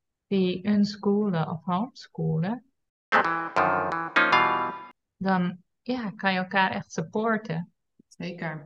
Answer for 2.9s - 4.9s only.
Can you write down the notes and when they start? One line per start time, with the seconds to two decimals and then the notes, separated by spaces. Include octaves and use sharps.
3.12 F2 A#2 G#3 A3 C4
3.25 E3
3.56 F#2 D3 D#3 F3
3.92 E3
4.16 F3 A#3 C#4 D#4
4.32 B2 E3 G3 F4 F5